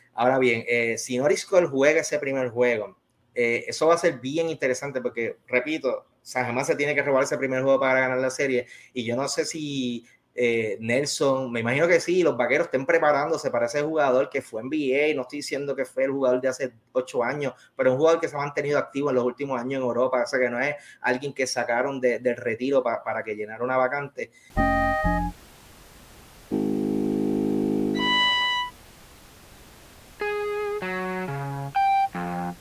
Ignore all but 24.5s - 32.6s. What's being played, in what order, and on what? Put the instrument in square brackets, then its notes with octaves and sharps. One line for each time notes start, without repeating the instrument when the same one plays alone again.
[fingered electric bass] F1 A3 C#4 [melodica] D#5 [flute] G5
[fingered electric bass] F1 F3 D4 [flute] G#5
[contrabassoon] G#1
[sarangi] B5
[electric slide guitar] G#4
F#3
C#3
G5
F2